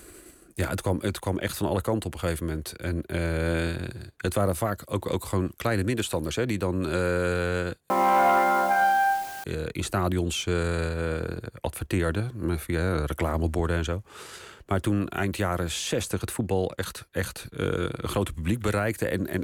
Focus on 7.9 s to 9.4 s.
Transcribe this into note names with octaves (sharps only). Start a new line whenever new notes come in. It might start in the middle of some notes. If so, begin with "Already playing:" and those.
Already playing: G3 C4 F4
F5
G5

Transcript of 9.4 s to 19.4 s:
in stadions adverteerden via reclameborden en zo. Maar toen eind jaren 60 het voetbal echt, echt een grote publiek bereikte en, en